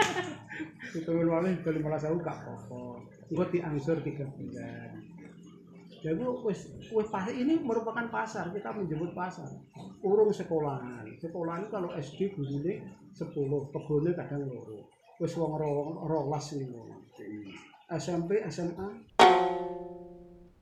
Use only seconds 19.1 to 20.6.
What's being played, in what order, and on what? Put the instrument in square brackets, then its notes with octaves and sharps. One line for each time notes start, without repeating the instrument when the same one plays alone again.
[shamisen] F3 F#3 A#3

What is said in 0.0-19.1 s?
Itu wali malah saya gak apa-apa. Gue diangsur tiga bulan. Jadi wis wis pas ini merupakan pasar kita menyebut pasar. Urung sekolahan. Sekolahan kalau SD gurune 10, kebone kadang loro. Wis wong ro- rolas niku. SMP, SMA